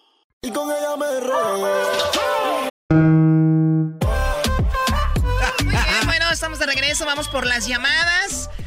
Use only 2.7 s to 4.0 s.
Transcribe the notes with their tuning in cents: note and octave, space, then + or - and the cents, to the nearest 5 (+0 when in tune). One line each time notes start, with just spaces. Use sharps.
D#3 +35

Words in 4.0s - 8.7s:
Muy bien, bueno, estamos de regreso, vamos por las llamadas.